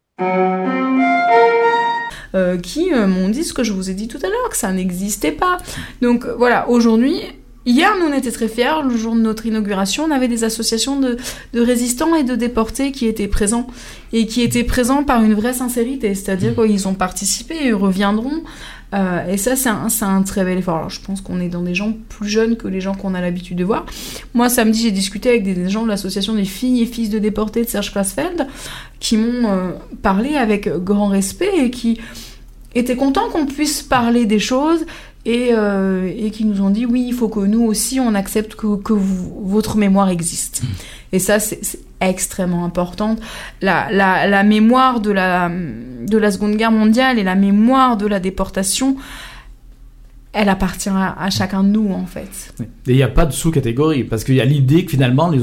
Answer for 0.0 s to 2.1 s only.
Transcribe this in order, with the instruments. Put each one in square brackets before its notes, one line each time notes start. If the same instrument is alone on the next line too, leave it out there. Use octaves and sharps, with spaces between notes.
[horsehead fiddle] F#3
C4
F5
A#4
A#5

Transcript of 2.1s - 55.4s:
euh, qui euh, m'ont dit ce que je vous ai dit tout à l'heure, que ça n'existait pas. Donc voilà, aujourd'hui, hier nous on était très fiers, le jour de notre inauguration, on avait des associations de, de résistants et de déportés qui étaient présents. Et qui étaient présents par une vraie sincérité, c'est-à-dire qu'ils ont participé et ils reviendront. Euh, et ça, c'est un, un très bel effort. Alors, je pense qu'on est dans des gens plus jeunes que les gens qu'on a l'habitude de voir. Moi, samedi, j'ai discuté avec des, gens de l'association des filles et fils de déportés de Serge Klaasfeld qui m'ont euh, parlé avec grand respect et qui étaient contents qu'on puisse parler des choses et, euh, et qui nous ont dit oui, il faut que nous aussi, on accepte que, que vous- votre mémoire existe. Et ça, c'est extrêmement important. La, la, mémoire de la, de la Seconde Guerre mondiale et la mémoire de la déportation, elle appartient à, à chacun de nous en fait. Et il n'y a pas de sous-catégorie, parce qu'il y a l'idée que finalement les